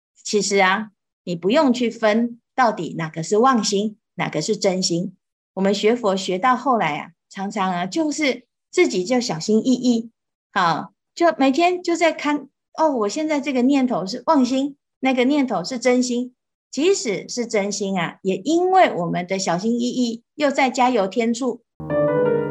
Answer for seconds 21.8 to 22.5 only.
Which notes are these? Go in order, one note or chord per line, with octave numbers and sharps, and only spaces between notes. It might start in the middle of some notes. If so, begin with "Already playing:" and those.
Already playing: D#2
D3 D5
B4
G#3
A#4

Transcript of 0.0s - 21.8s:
其实啊，你不用去分到底哪个是妄心，哪个是真心。我们学佛学到后来啊，常常啊，就是自己就小心翼翼。好，就每天就在看哦，我现在这个念头是妄心，那个念头是真心。即使是真心啊，也因为我们的小心翼翼，又再加油添醋